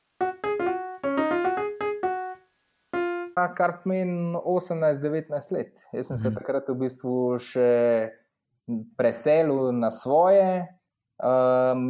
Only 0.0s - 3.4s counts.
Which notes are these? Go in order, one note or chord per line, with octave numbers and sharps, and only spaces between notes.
F#4
G#4
F4
F#4
C#4
D#4
F4
F#4
G#4
G#4
F#4
F4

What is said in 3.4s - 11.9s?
kar pomeni 18-19 let. Jaz sem mm. se mhm. takrat v bistvu še preselil na svoje, um,